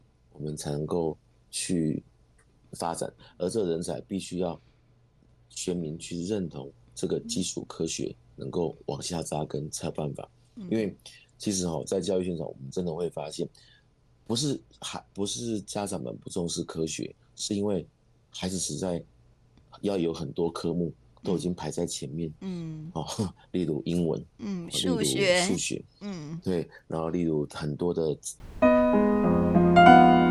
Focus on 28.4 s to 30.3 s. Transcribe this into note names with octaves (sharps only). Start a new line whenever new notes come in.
B3 D#5
G#3
F2
F3
F5
B3 F#5